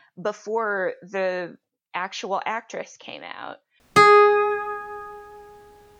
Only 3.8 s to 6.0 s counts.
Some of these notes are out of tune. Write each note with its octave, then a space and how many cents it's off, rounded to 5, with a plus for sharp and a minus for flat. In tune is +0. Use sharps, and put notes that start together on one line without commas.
G#4 -5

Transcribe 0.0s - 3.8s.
before the actual actress came out.